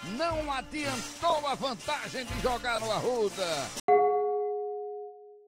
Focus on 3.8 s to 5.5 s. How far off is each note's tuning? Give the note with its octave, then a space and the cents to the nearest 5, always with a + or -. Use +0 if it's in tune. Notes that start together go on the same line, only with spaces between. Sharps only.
G#4 +0 F#5 -30